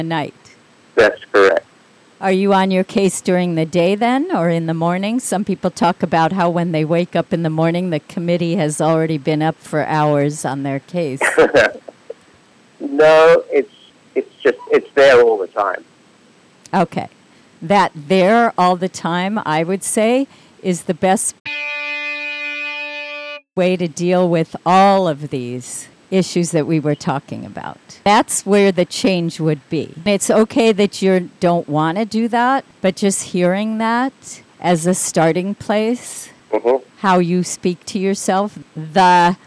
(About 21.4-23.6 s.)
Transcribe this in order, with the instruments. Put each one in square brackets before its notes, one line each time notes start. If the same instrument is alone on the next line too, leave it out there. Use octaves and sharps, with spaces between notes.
[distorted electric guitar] D4 [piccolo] D#7